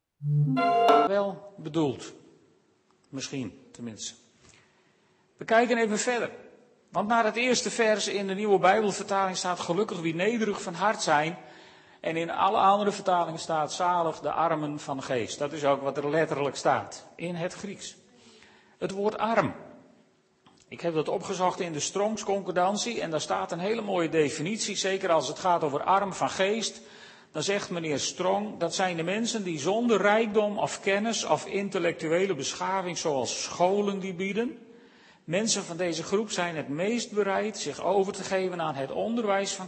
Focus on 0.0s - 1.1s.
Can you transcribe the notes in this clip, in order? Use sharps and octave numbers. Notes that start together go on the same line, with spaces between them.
D3
C4
G#3 B4 F5
A#4
D3